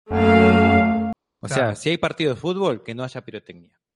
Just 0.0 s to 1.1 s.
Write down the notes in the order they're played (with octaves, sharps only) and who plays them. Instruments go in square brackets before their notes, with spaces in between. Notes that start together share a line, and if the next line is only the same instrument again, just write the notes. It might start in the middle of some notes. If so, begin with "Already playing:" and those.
[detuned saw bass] F#2 [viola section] A3 A#3 F5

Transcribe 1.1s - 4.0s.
O Claro. sea, si hay partido de fútbol, que no haya pirotecnia.